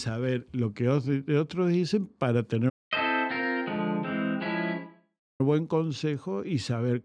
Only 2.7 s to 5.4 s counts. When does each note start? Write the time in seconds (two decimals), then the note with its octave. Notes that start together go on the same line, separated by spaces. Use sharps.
2.93 C4 E4 A4 C5 D#5
3.30 C4 F4 A#4
3.67 D3 F3 G#3
4.04 E3 G#3 C4
4.41 F3 G#3 C#4 E4